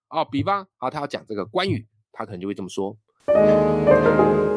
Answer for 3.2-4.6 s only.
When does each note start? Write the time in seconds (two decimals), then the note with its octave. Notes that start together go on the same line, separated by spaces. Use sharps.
3.28 D5
3.35 D#2 D3 G#3 D#5
3.87 D5
3.91 C5
4.06 A#4
4.19 G#4